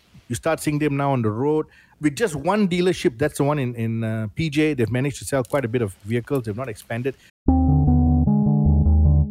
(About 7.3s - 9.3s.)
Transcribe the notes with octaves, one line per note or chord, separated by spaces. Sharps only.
D#2 C4
D3
D#2 B3
D3
D3 G#3
D3
D#2
D#2
D3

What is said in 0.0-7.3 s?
You start seeing them now on the road with just one dealership. That's the one in in uh, PJ. They've managed to sell quite a bit of vehicles. They've not expanded.